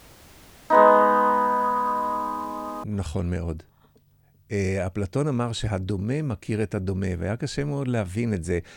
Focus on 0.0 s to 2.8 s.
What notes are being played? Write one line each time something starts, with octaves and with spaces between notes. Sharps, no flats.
G#3 B3 D#4